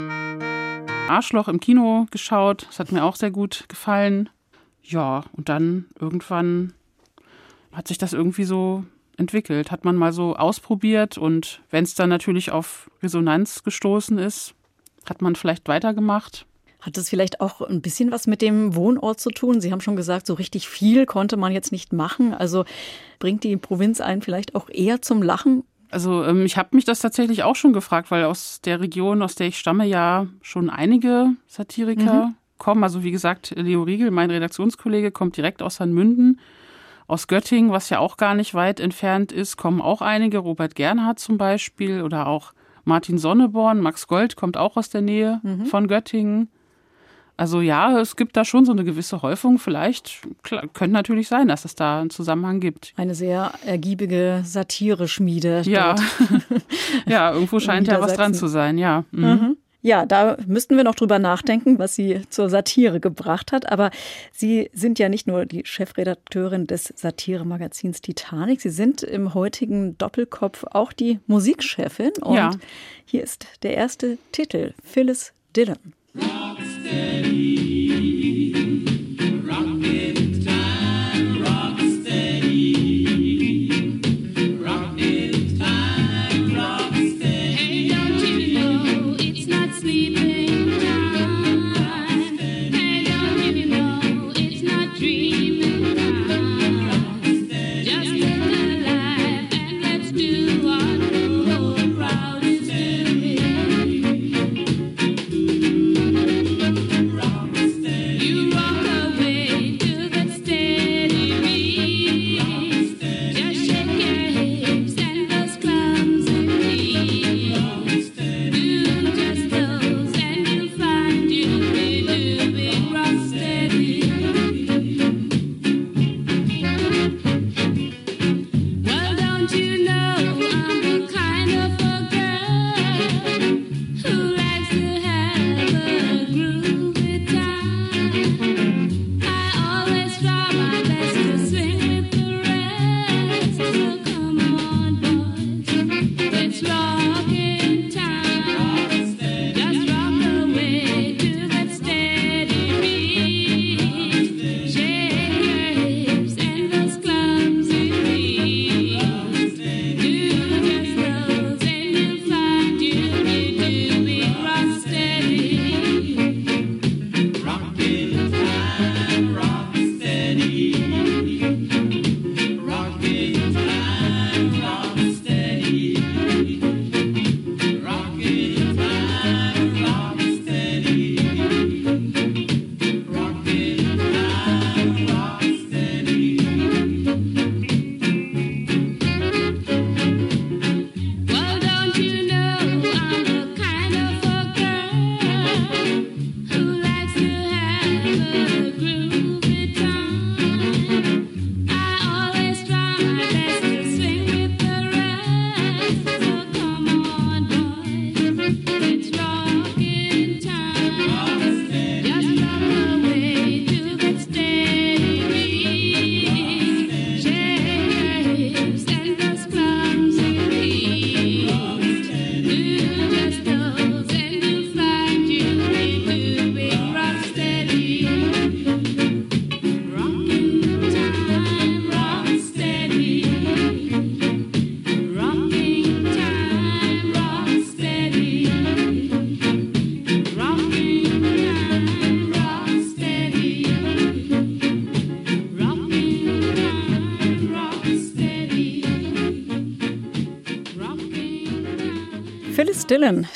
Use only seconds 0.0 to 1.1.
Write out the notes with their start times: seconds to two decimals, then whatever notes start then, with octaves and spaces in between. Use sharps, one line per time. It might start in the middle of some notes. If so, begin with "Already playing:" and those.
Already playing: D#3
0.09 A#4
0.40 A#3 A#4
0.88 A#2 A#4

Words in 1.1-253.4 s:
Arschloch im Kino geschaut. Das hat mir auch sehr gut gefallen. Ja, und dann irgendwann hat sich das irgendwie so entwickelt. Hat man mal so ausprobiert und wenn es dann natürlich auf Resonanz gestoßen ist, hat man vielleicht weitergemacht. Hat das vielleicht auch ein bisschen was mit dem Wohnort zu tun? Sie haben schon gesagt, so richtig viel konnte man jetzt nicht machen. Also bringt die Provinz einen vielleicht auch eher zum Lachen also ähm, ich habe mich das tatsächlich auch schon gefragt, weil aus der Region, aus der ich stamme, ja schon einige Satiriker mhm. kommen. Also wie gesagt, Leo Riegel, mein Redaktionskollege, kommt direkt aus Hanmünden. Aus Göttingen, was ja auch gar nicht weit entfernt ist, kommen auch einige. Robert Gernhardt zum Beispiel oder auch Martin Sonneborn. Max Gold kommt auch aus der Nähe mhm. von Göttingen. Also ja, es gibt da schon so eine gewisse Häufung. Vielleicht klar, könnte natürlich sein, dass es da einen Zusammenhang gibt. Eine sehr ergiebige Satire-Schmiede. Ja, ja, irgendwo scheint ja was dran zu sein. Ja. Mhm. Mhm. Ja, da müssten wir noch drüber nachdenken, was sie zur Satire gebracht hat. Aber Sie sind ja nicht nur die Chefredakteurin des Satiremagazins Titanic, Sie sind im heutigen Doppelkopf auch die Musikchefin. Und ja. hier ist der erste Titel, Phyllis Dillon. Rocksteady. Dillon,